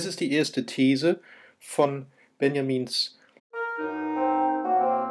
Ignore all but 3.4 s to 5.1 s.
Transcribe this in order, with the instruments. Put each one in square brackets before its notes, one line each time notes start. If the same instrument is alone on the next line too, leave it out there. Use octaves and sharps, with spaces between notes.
[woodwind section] A#4
F#2 E3 D#4
[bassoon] C4
[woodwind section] A2 E3 A#3 [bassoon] F#4
[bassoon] C4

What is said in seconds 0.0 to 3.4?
ist die erste These von Benjamins